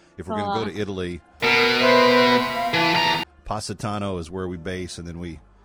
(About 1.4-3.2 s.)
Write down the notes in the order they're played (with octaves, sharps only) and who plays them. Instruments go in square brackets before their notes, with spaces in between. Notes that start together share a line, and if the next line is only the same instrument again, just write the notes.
[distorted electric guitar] B2 [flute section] A#4
[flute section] B4 C5 E5
F5
[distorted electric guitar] E3 [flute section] A5
[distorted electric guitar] E2 A#5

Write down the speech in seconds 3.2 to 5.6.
Positano is where we base, and then we